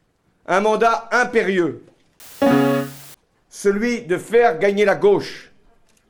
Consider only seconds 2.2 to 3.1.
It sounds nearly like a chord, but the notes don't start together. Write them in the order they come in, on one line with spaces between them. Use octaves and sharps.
C#4 B3 C#3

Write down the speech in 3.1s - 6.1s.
celui de faire gagner la gauche.